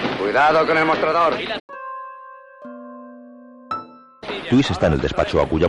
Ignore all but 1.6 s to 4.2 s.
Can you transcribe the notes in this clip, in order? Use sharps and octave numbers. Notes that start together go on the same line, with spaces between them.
C5 C#5
B3 D5
E6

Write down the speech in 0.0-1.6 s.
Cuidado con el mostrador.